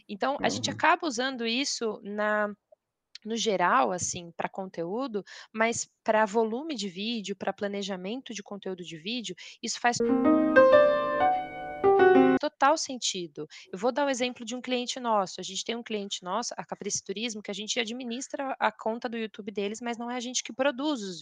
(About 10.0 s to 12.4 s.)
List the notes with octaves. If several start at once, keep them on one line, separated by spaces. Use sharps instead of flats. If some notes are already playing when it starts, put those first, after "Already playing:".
Already playing: A#3
C4
D#4
C5
D5
F#5
G4
F#4
C4